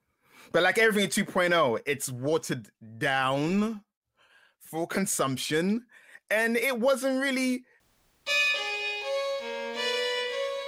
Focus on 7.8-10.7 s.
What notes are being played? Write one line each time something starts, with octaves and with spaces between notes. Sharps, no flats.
D5 D#6
G#4
C#5
A#3
B4 D5
C#5